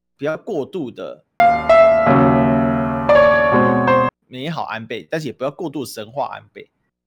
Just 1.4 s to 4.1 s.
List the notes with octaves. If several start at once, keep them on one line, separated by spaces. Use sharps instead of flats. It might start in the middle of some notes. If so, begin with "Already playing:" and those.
Already playing: D#2 F5
E5
D#2 C#3 F#3
D5
C#5
B2 G#3 C4
C5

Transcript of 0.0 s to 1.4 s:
不要过度的